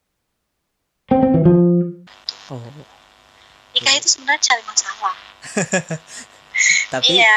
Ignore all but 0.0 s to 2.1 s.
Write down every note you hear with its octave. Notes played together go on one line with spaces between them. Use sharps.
C4
C4
E3
F3